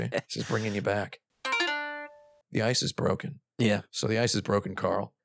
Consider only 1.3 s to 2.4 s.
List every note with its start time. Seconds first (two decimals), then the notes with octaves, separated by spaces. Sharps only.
1.45 C4
1.52 A#4
1.60 F4
1.67 D4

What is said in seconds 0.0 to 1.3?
This is bringing you back.